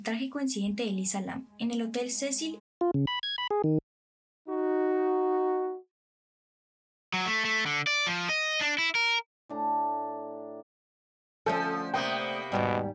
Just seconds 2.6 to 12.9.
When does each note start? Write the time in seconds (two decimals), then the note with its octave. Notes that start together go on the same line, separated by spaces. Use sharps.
2.81 F4
2.94 C#3
3.07 B5
3.23 G#6
3.38 B5
3.51 G#4
3.64 D#3
4.48 D#4 F#4
7.14 F#3
7.26 A3
7.45 A3
7.66 D3
7.87 D5
8.07 F3
8.29 D#5
8.61 D4
8.78 E4
8.95 A#4
9.49 A2 D4 A#5
11.46 D3 F3 A3 C#4 A4 G6
11.94 C3 A#3 B3 G5 D#6 G6
12.52 D#2 G#2 B2 G3